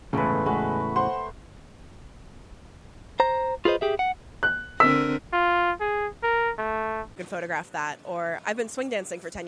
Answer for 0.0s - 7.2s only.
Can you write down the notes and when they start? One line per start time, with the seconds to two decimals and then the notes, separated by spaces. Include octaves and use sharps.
0.13 G1 E2 A2 C#3 G#3 A3 B4
0.46 G#3 F#4 B4
0.96 C5 F#5 C6
3.20 C5 A#5
3.65 F4 G#4 B4 C5 D#5
3.81 G4 G#4 E5
3.99 F#5
4.43 F#6
4.80 D3 C4 A#4 E6 B6
5.33 F4
5.80 G#4
6.23 A#4
6.58 A3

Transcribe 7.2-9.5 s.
can photograph that. Or I've been swing dancing for 10